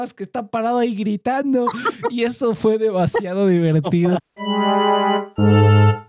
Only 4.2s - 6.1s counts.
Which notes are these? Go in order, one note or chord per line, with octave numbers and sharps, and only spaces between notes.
G3 G#3 B5
G#2 A4 F6